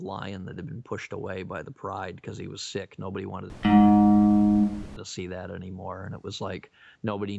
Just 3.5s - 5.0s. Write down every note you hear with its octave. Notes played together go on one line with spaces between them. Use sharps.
G#2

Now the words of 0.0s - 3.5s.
lion that had been pushed away by the pride because he was sick. Nobody wanted